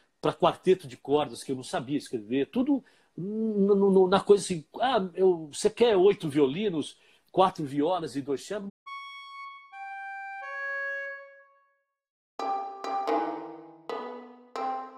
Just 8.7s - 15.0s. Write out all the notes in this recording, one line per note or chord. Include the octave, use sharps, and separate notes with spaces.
C#6
G5
C#5
G4
G4
D#3 E3
B3
C4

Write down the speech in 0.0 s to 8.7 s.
para quarteto de cordas que eu não sabia escrever, tudo na coisa assim, ah, eu, você quer oito violinos, quatro violas e dois cellos?